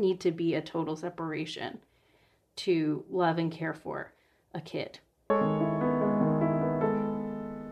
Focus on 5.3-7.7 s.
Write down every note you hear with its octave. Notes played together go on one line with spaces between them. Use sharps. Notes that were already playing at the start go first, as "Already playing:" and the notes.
Already playing: G#3 A4 C#5
D#3
E4
B3
G#3
D#3
E4
B3
G#3 A4